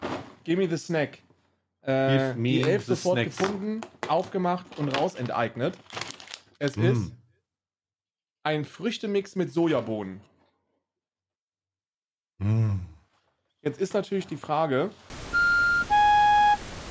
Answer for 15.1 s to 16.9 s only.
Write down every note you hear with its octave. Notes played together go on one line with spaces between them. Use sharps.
F6
G#5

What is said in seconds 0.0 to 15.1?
Give me the snack. Äh, Give me die elf sofort snacks. gefunden, aufgemacht und raus enteignet. Es Mm. ist ein Früchtemix mit Sojabohnen. Jetzt ist natürlich die Frage,